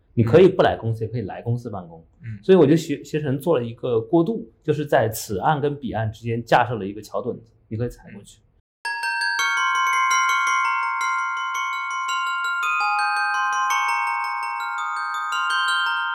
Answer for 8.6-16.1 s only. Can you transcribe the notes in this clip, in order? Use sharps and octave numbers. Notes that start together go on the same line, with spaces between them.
A#5 G#6
A#5 G6
G6 G#6
C#6 F6 C#7
C6
C6
C#7
C6 C7
C6 F6 C7
C#6 F6 C#7
C6 C#6 C7
A#5
A#5
C6 F6 C7
C6
C6
C6 C#6 C#7
F6
C6
C6 F6 F7
F6
F6
D#6 D#7
G#5
G6
G6
C6
C6
A#5 C#6 C#7
A#5
A#5
A#5
A#5
F6
D#6
G6
D#6
C6 F6 F7
C6 G6 G7
F6 G6 G7
A#5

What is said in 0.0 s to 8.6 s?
你可以不来公司，也可以来公司办公。嗯所以我觉得携携程做了一个过渡，就是在此岸跟彼岸之间架设了一个桥墩子，你可以踩过去。